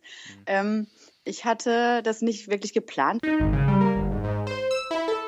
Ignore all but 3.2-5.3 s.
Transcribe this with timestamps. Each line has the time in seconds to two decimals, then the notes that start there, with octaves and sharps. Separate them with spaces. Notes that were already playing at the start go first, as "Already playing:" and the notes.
3.23 D#4
3.40 G#1
3.53 C#3
3.68 G3
3.81 A#3
3.96 G1
4.11 G#2
4.24 G#2
4.47 C5
4.71 E6
4.91 E4
5.08 A4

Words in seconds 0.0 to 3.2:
Mhm. Ähm, ich hatte das nicht wirklich geplant.